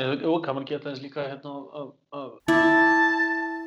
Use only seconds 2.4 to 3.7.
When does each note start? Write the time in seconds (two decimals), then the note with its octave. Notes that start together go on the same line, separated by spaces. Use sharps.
2.48 E4 D5 A5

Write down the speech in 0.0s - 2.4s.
er man geta þess líka hérna að, að, að